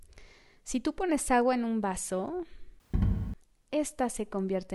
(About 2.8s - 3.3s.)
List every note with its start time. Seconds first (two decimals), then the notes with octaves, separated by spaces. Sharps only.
2.94 G2
3.02 F#2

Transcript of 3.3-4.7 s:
ésta se convierte